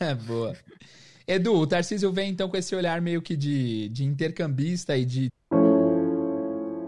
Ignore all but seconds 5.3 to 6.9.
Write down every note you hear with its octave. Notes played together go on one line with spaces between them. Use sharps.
F3 A3 C#4 E4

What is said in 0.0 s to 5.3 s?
boa. Edu, o Tarcísio vem então com esse olhar meio que de, de intercambista e de